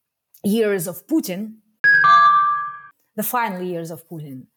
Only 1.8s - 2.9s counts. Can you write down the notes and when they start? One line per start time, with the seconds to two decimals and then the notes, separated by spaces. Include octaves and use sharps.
1.84 G#6
1.94 G6
2.04 D6